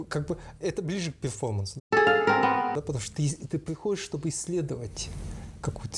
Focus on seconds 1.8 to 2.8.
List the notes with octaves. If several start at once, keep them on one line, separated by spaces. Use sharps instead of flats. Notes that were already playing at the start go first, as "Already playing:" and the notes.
G#4 A4
F5
C4 A#4
B3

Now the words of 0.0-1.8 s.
бы, как бы это ближе к перформансу,